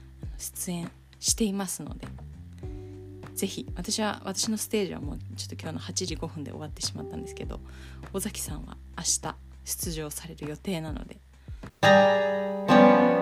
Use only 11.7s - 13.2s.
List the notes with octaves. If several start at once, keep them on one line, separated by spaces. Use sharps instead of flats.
G3 G#4 A#5
F3 G3 B3 C#4